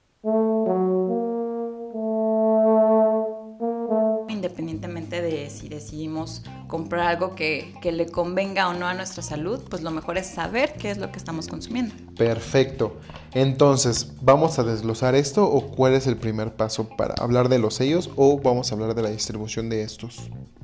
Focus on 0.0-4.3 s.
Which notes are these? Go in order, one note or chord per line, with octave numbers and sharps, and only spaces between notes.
A3
F#3
A#3
A3
A#3
A3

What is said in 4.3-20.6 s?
Independientemente de si decidimos comprar algo que, que le convenga o no a nuestra salud, pues lo mejor es saber qué es lo que estamos consumiendo. Perfecto. Entonces, ¿vamos a desglosar esto o cuál es el primer paso para hablar de los sellos o vamos a hablar de la distribución de estos?